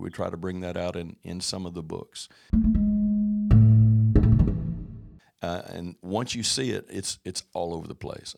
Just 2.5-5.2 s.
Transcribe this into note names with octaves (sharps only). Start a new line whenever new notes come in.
A3
A3
G#3
A2
G#2
A2
C3
D#3
E3